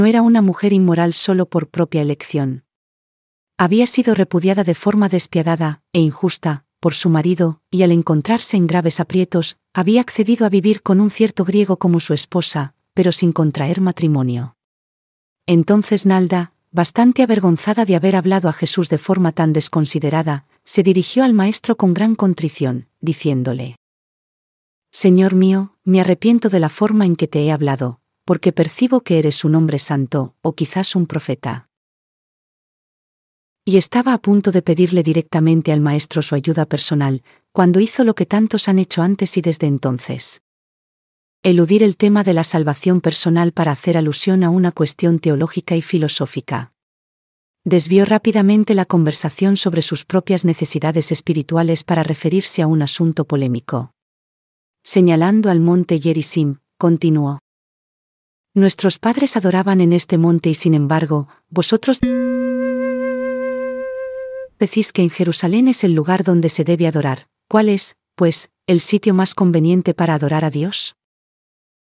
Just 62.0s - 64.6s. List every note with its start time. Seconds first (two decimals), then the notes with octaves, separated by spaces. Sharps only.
62.03 B3 C5